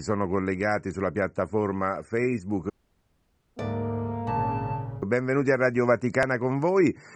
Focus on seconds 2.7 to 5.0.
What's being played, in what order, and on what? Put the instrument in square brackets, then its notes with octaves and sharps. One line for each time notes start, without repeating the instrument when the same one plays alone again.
[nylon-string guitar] D2 D5 [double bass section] G#2 [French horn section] A#3
[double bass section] G#1 C#3 [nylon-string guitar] A#2 [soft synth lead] A5